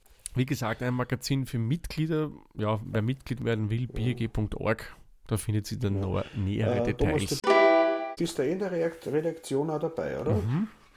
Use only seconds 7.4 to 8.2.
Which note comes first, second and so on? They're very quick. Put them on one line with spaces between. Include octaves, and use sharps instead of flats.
B4 G4 E4